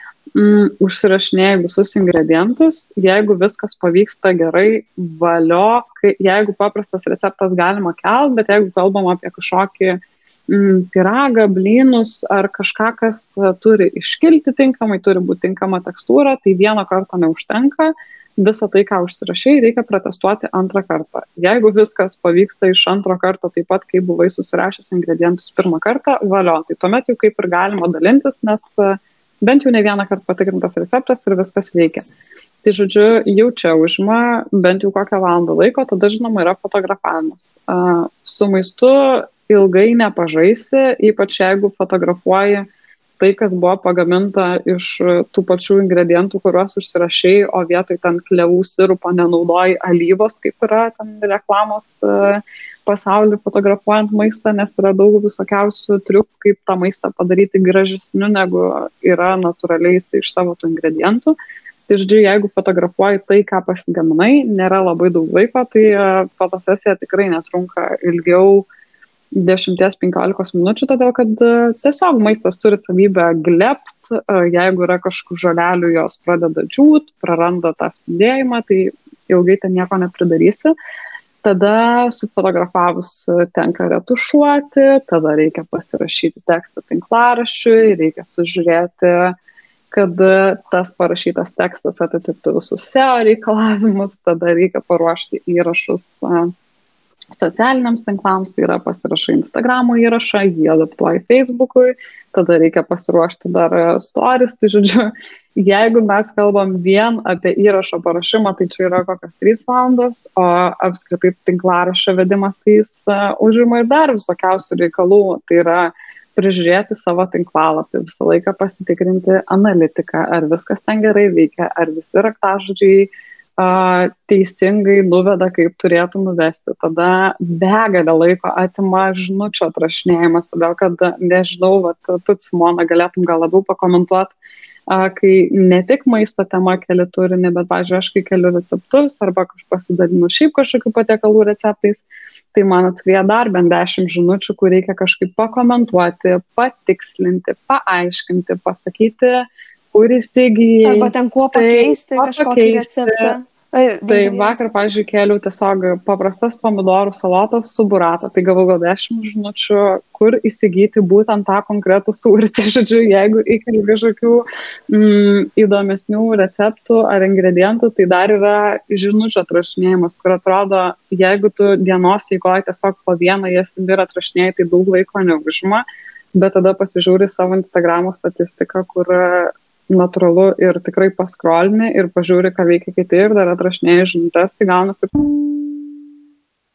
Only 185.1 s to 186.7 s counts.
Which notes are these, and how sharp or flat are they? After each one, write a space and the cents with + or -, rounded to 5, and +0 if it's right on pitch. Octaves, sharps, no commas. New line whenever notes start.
D4 -10